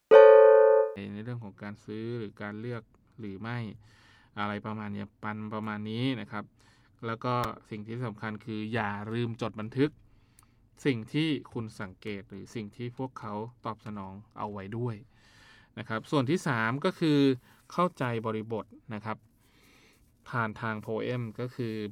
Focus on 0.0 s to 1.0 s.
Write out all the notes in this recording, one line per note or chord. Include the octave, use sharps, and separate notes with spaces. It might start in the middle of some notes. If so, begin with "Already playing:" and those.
A4 C5 C#5 A5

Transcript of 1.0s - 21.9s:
ในเรื่องของการซื้อหรือการเลือกหรือไม่อะไรประมาณนี้ปันประมาณนี้นะครับแล้วก็สิ่งที่สำคัญคืออย่าลืมจดบันทึกสิ่งที่คุณสังเกตหรือสิ่งที่พวกเขาตอบสนองเอาไว้ด้วย นะครับส่วนที่ 3 ก็คือ เข้าใจบริบทนะครับผ่านทางโพเอมก็คือ